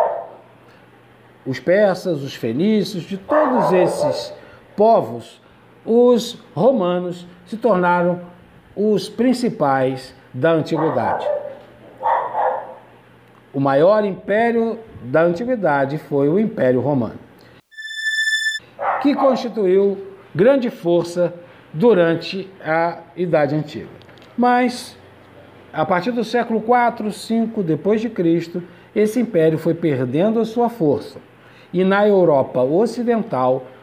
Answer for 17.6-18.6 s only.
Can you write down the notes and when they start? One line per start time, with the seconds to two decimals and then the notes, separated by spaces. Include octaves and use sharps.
17.71 A6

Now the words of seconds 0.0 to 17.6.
os persas, os fenícios, de todos esses povos, os romanos se tornaram os principais da antiguidade. O maior império da antiguidade foi o Império Romano,